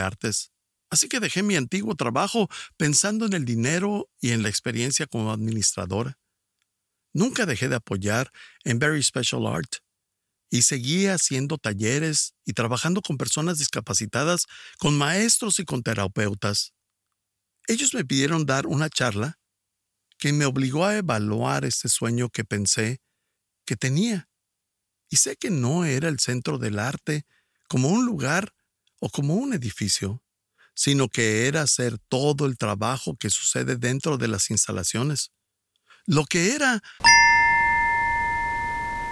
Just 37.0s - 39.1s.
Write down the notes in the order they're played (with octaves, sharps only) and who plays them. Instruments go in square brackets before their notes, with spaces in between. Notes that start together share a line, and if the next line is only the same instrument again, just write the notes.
[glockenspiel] A#5 A6 C7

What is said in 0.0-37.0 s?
artes. Así que dejé mi antiguo trabajo pensando en el dinero y en la experiencia como administradora. Nunca dejé de apoyar en Very Special Art y seguí haciendo talleres y trabajando con personas discapacitadas, con maestros y con terapeutas. Ellos me pidieron dar una charla que me obligó a evaluar este sueño que pensé que tenía. Y sé que no era el centro del arte como un lugar o como un edificio, sino que era hacer todo el trabajo que sucede dentro de las instalaciones. Lo que era